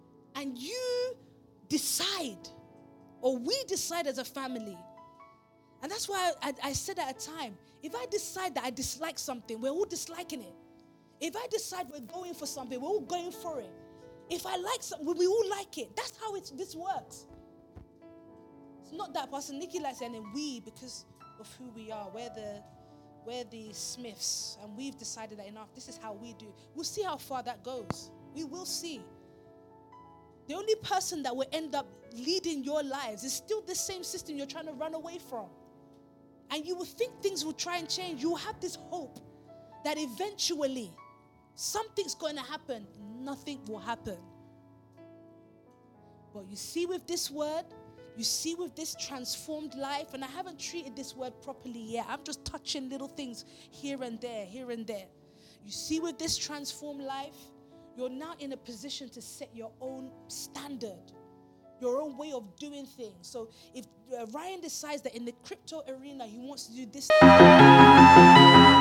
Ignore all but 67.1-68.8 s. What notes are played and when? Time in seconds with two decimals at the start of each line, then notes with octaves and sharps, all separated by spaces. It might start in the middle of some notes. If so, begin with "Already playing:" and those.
Already playing: D#5
67.22 F2
67.40 F3
67.59 C#3 G#5
67.79 F2
67.97 F2 A5
68.16 F3
68.36 C#3 B5
68.54 F2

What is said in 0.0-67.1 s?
and you decide or we decide as a family. And that's why I, I, said at a time if I decide that I dislike something, we're all disliking it. If I decide we're going for something, we're all going for it. If I like something, we all like it. That's how it's, this works. It's not that Pastor Nikki likes it and then we because of who we are. We're the, we're the Smiths and we've decided that enough. This is how we do. We'll see how far that goes. We will see. The only person that will end up leading your lives is still the same system you're trying to run away from. And you will think things will try and change. You will have this hope that eventually something's going to happen. Nothing will happen. But you see, with this word, you see, with this transformed life, and I haven't treated this word properly yet. I'm just touching little things here and there, here and there. You see, with this transformed life, you're now in a position to set your own standard, your own way of doing things. So if uh, Ryan decides that in the crypto arena he wants to do this,